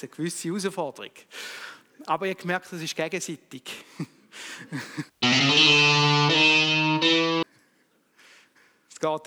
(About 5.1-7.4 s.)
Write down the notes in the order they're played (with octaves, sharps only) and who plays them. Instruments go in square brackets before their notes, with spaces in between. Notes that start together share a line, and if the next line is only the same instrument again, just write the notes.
[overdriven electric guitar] B2
C3
C#3
D3
D#3
D3
E3
D#3
E3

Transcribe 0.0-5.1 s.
eine gewisse Herausforderung. Aber ich gemerkt, das ist gegenseitig.